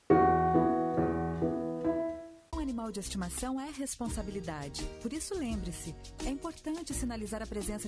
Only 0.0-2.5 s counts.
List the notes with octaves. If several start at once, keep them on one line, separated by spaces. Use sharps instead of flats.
E2 F#4
E3 B3
E2
E3 B3
E4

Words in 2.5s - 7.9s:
um animal de estimação é responsabilidade. Por isso, lembre-se: é importante sinalizar a presença